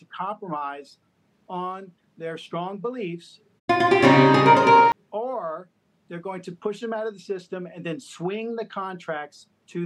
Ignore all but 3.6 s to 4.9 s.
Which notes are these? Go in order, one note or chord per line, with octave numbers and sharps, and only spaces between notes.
F4
F4
G4
C#3 G3 C4 D#4
G#4
A#4
C5
A#4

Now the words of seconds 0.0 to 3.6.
to compromise on their strong beliefs